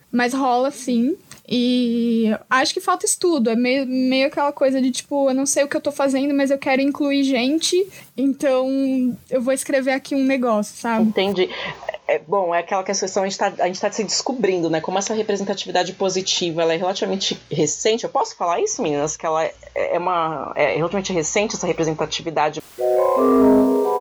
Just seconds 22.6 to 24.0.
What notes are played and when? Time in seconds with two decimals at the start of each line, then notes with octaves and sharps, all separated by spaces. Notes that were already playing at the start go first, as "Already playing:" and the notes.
22.78 F#4 B4 C5 D#5 F#5
22.96 C5 C#5 F#5 G#5 B5 C6
23.16 C4 G#4 A#4 E5 D6
23.38 G#3 C4 G#4 D#5 A5 A#5
23.52 B4
23.83 G4 B4 C5 F#5 A5 B5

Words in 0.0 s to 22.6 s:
mas rola sim. E acho que falta estudo. É meio, meio aquela coisa de tipo, eu não sei o que eu tô fazendo, mas eu quero incluir gente, então eu vou escrever aqui um negócio, sabe? Entendi. É, bom, é aquela questão, a gente, tá, gente tá se descobrindo, né? Como essa representatividade positiva ela é relativamente recente. Eu posso falar isso, meninas? Que ela é, é uma. É relativamente recente essa representatividade